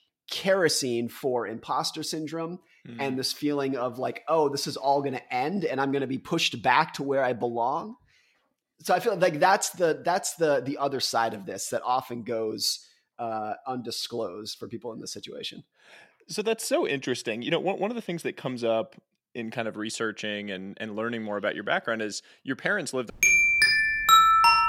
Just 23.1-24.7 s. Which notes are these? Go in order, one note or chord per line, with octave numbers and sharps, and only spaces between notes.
D7
A6
E6
A#5